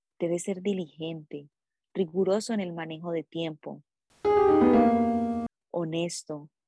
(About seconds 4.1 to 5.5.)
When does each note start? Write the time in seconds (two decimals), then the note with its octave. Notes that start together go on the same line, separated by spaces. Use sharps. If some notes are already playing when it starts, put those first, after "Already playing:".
4.25 G#4
4.37 G4
4.48 D#4
4.61 B3
4.73 A#3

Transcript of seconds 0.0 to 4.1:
debe ser diligente, riguroso en el manejo de tiempo,